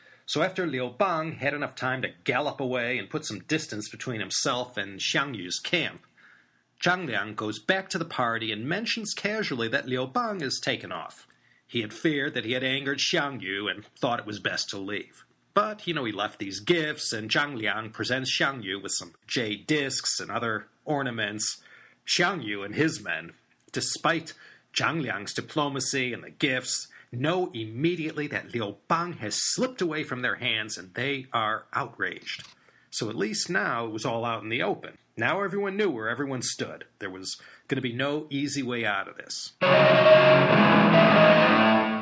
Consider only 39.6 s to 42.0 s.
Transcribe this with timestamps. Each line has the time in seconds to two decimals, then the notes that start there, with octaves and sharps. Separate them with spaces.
39.62 C#3 F#3 C#5
39.74 D#5
39.85 D#5
39.95 D#5
40.05 C#3 F#3 D#5
40.49 A2 E3 G#3
40.93 A2 E3 G#3 E5
41.16 D#5
41.37 A2